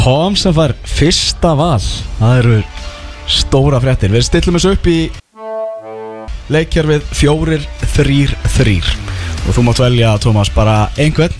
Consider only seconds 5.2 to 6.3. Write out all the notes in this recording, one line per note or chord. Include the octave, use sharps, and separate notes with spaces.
A3
A2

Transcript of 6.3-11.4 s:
leikjarfið fjórir, þrýr, þrýr Og þú mátt velja, Tómas, bara einhvern